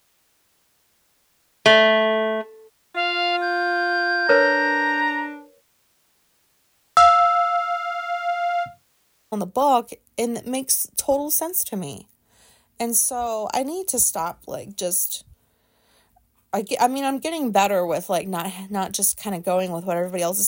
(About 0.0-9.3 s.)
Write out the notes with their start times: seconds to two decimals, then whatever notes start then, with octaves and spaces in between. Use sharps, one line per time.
1.66 A3
2.95 F4 F5
3.41 G6
4.29 D4 A#4 B4 C#5 A#5
6.97 F5 E6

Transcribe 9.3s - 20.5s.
in the book, and it makes total sense to me. And so I need to stop, like, just I, get, I mean I'm getting better with like not not just kind of going with what everybody else is